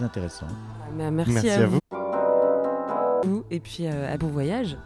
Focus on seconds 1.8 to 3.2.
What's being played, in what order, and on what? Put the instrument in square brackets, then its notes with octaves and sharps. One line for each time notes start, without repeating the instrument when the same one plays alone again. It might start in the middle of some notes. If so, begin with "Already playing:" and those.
[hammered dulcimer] F#2 G3 F4 D6
D3 C4 D#4 B4
C#3
C4
D3 G#3 B3 E4